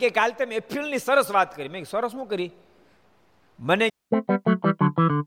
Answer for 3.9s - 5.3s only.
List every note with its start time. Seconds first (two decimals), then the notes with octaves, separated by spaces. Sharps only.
4.12 A3 C4
4.29 G3 B3
4.46 F#3 A3
4.64 E3 G3
4.81 D3 F#3
4.98 E3
5.10 D3